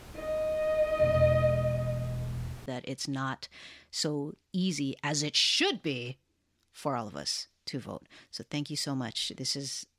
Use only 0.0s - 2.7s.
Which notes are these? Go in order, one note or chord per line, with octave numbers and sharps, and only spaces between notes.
D#5
E1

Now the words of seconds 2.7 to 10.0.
that it's not so easy as it should be for all of us to vote. So thank you so much. This is